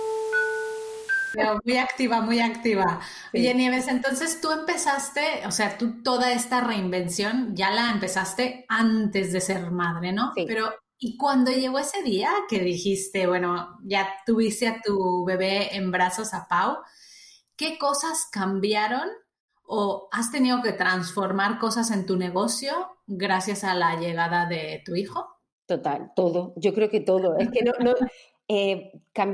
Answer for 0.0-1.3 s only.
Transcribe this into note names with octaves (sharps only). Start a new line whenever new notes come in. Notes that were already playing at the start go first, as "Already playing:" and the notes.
Already playing: A4
F#6
G6